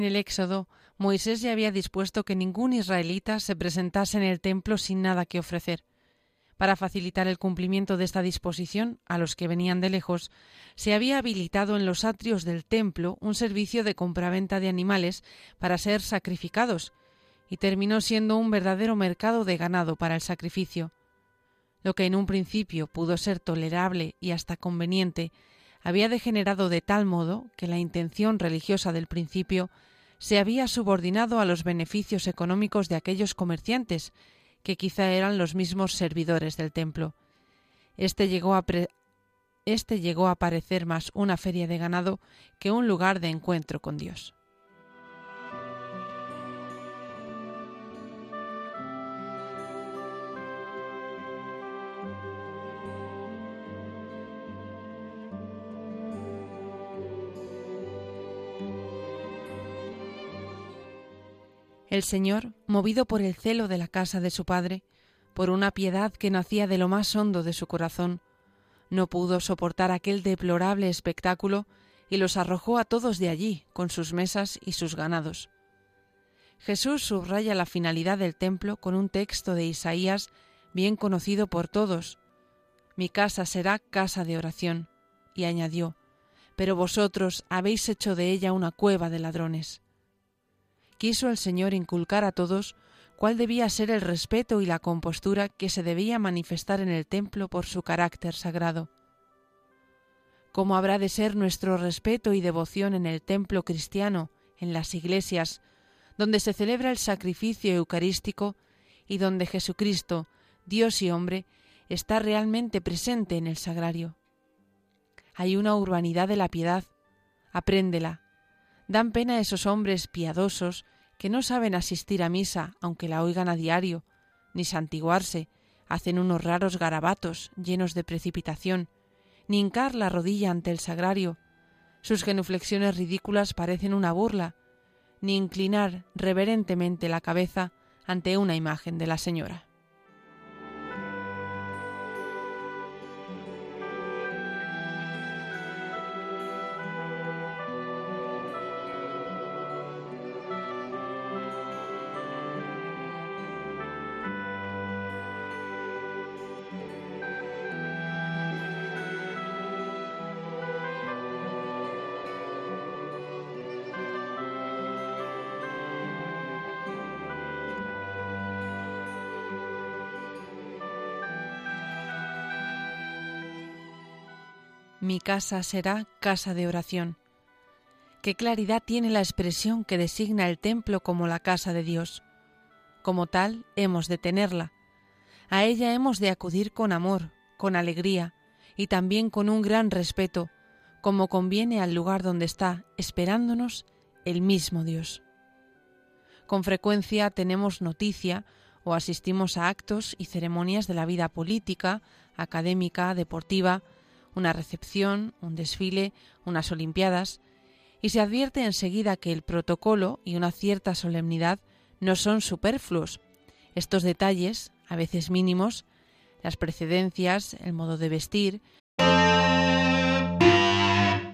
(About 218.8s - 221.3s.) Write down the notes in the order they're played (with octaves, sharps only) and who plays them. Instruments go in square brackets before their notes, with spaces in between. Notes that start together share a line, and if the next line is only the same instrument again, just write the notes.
[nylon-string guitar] F2 [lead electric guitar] C4
[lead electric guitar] G2 [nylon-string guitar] F4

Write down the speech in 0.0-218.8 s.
el Éxodo, Moisés ya había dispuesto que ningún israelita se presentase en el templo sin nada que ofrecer. Para facilitar el cumplimiento de esta disposición, a los que venían de lejos, se había habilitado en los atrios del templo un servicio de compraventa de animales para ser sacrificados, y terminó siendo un verdadero mercado de ganado para el sacrificio. Lo que en un principio pudo ser tolerable y hasta conveniente, había degenerado de tal modo que la intención religiosa del principio se había subordinado a los beneficios económicos de aquellos comerciantes, que quizá eran los mismos servidores del templo. Este llegó a, este llegó a parecer más una feria de ganado que un lugar de encuentro con Dios. El Señor, movido por el celo de la casa de su Padre, por una piedad que nacía de lo más hondo de su corazón, no pudo soportar aquel deplorable espectáculo y los arrojó a todos de allí, con sus mesas y sus ganados. Jesús subraya la finalidad del templo con un texto de Isaías bien conocido por todos. Mi casa será casa de oración. Y añadió, Pero vosotros habéis hecho de ella una cueva de ladrones quiso el Señor inculcar a todos cuál debía ser el respeto y la compostura que se debía manifestar en el templo por su carácter sagrado. ¿Cómo habrá de ser nuestro respeto y devoción en el templo cristiano, en las iglesias, donde se celebra el sacrificio eucarístico y donde Jesucristo, Dios y hombre, está realmente presente en el sagrario? Hay una urbanidad de la piedad, apréndela. Dan pena esos hombres piadosos que no saben asistir a misa aunque la oigan a diario, ni santiguarse, hacen unos raros garabatos llenos de precipitación, ni hincar la rodilla ante el sagrario, sus genuflexiones ridículas parecen una burla, ni inclinar reverentemente la cabeza ante una imagen de la Señora. Mi casa será casa de oración. Qué claridad tiene la expresión que designa el templo como la casa de Dios. Como tal, hemos de tenerla. A ella hemos de acudir con amor, con alegría y también con un gran respeto, como conviene al lugar donde está esperándonos el mismo Dios. Con frecuencia tenemos noticia o asistimos a actos y ceremonias de la vida política, académica, deportiva, una recepción, un desfile, unas Olimpiadas, y se advierte enseguida que el protocolo y una cierta solemnidad no son superfluos. Estos detalles, a veces mínimos, las precedencias, el modo de vestir,